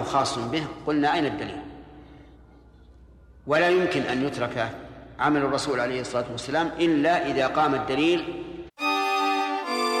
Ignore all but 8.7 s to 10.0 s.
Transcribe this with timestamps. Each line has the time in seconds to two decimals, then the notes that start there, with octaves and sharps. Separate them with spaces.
8.82 D4 G4 D#6
9.66 B3 D4 F4 A4 D6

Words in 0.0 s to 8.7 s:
خاص به قلنا أين الدليل؟ ولا يمكن أن يترك عمل الرسول عليه الصلاة والسلام إلا إذا قام الدليل